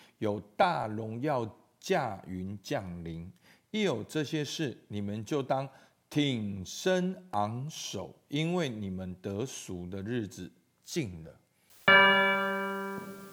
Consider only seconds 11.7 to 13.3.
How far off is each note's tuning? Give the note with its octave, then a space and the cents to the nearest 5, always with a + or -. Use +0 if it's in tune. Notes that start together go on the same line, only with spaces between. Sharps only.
G3 +0 D5 -35